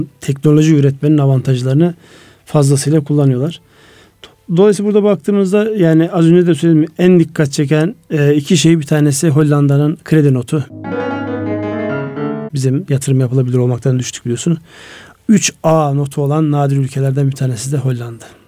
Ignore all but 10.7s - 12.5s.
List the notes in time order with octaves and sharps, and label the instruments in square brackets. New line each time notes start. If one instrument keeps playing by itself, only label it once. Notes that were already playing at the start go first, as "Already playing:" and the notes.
Already playing: [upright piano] G#1
[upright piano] F#3 [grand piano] C#4
[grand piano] B3
C#4
[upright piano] G#1 [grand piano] C#4
[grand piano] B3
[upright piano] G#2
[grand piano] G#3
[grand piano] G#3 [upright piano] G#4
[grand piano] A3
G#3
[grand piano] C#3 [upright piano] G#4
[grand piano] D3 [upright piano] A3